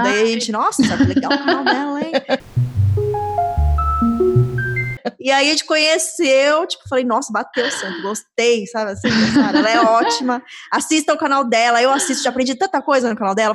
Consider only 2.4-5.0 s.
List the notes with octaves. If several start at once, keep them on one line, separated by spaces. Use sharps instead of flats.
B2
G2
G#4
G#5
F5
D2
E6
A#3
F#4
B2
G6
C7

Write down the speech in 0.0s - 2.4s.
daí a gente, nossa, que legal o canal dela, hein?